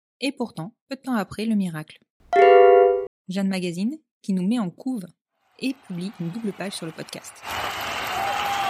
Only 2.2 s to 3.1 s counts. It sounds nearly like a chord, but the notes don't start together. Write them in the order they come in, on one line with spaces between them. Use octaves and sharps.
F5 G4 G#4 B4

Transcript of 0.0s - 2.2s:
Et pourtant, peu de temps après, le miracle.